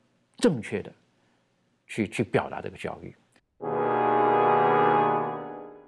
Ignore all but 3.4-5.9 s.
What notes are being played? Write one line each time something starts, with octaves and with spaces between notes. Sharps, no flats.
D#2 B2 D#3 B3 D4 G#4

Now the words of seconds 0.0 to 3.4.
正确的去去表达这个教育？